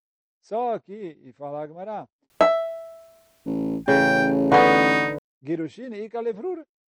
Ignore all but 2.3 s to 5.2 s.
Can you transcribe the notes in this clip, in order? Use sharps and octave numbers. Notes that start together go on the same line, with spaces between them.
E5
A1
A1 C#3 G5
D3 B3 D#4 F#4 B4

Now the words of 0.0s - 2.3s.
Só que, e fala Agmará,